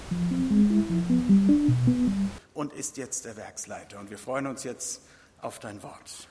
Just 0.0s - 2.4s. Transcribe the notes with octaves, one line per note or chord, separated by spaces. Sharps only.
F3
C4
G#3
E4
F3
B3
G3
D4
B2
B3
G3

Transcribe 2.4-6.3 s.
und ist jetzt der Werksleiter. Und wir freuen uns jetzt auf dein Wort.